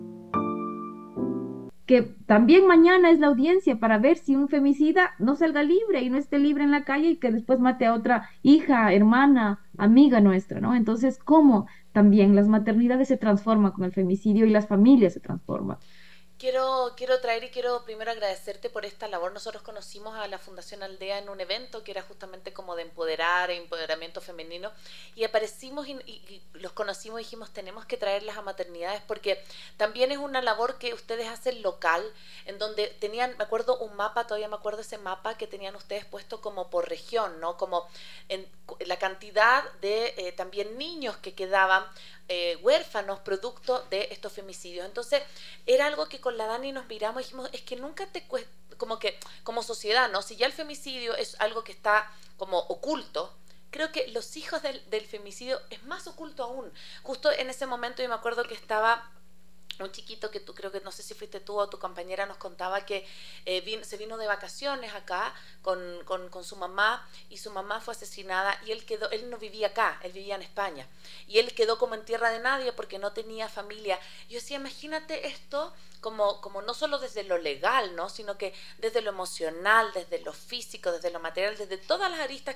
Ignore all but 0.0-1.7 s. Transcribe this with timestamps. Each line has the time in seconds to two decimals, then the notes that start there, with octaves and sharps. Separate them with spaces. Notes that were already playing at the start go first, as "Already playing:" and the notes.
Already playing: A2 F3
0.34 F3 A3 D4 D6
1.16 B2 G3 C4 E4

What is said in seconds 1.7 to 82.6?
que también mañana es la audiencia para ver si un femicida no salga libre y no esté libre en la calle y que después mate a otra hija, hermana, amiga nuestra, ¿no? Entonces, ¿cómo también las maternidades se transforman con el femicidio y las familias se transforman? Quiero, quiero traer y quiero primero agradecerte por esta labor. Nosotros conocimos a la Fundación Aldea en un evento que era justamente como de empoderar, empoderamiento femenino, y aparecimos y, los conocimos y dijimos, tenemos que traerlas a maternidades porque también es una labor que ustedes hacen local, en donde tenían, me acuerdo un mapa, todavía me acuerdo ese mapa que tenían ustedes puesto como por región, ¿no? Como la cantidad de eh, también niños que quedaban eh, huérfanos producto de estos femicidios. Entonces, era algo que con la Dani nos miramos y dijimos, es que nunca te cuesta, como que, como sociedad, ¿no? Si ya el femicidio es algo que está como oculto, creo que los hijos del, del femicidio es más oculto aún. Justo en ese momento yo me acuerdo que estaba un chiquito que tú creo que no sé si fuiste tú o tu compañera nos contaba que eh, se vino de vacaciones acá con, con, con, su mamá y su mamá fue asesinada y él quedó, él no vivía acá, él vivía en España y él quedó como en tierra de nadie porque no tenía familia. Yo decía, imagínate esto como, como no solo desde lo legal, ¿no? sino que desde lo emocional, desde lo físico, desde lo material, desde todas las aristas